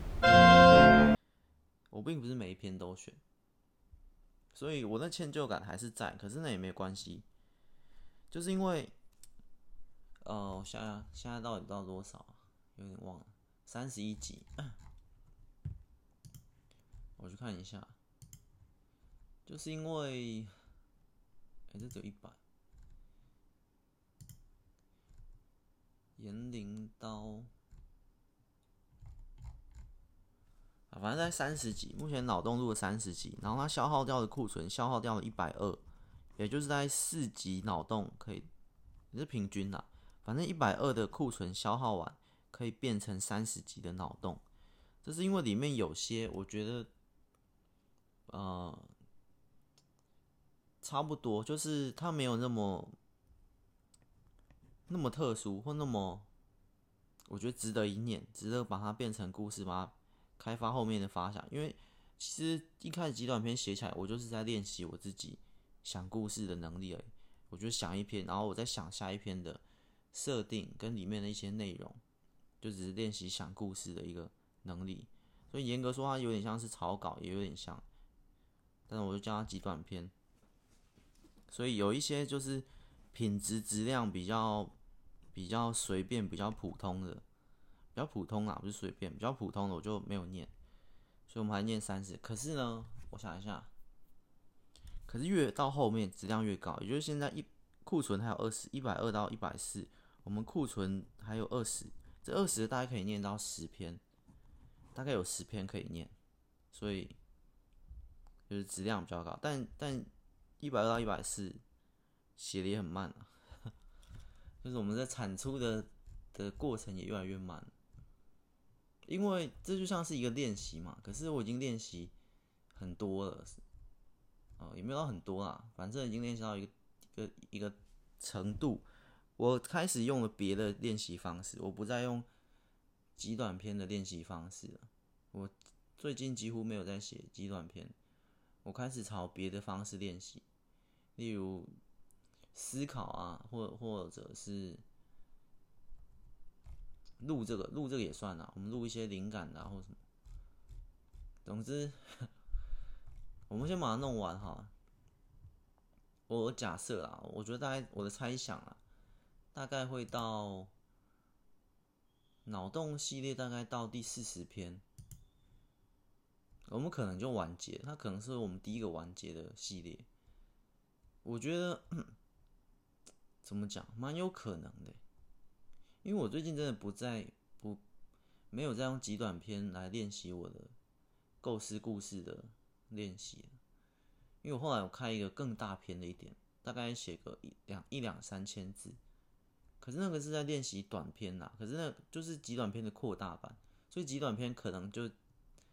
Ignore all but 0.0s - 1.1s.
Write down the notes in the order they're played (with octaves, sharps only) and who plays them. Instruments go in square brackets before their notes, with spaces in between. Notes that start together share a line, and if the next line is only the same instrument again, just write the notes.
[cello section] F2 A#2 [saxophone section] C5 F5
[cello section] D2